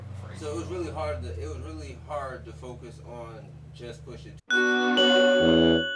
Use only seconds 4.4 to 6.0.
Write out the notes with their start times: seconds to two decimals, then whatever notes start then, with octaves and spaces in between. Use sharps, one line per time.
4.50 B3 D4 F#4 F#6
4.97 C#5 F#7
5.41 E2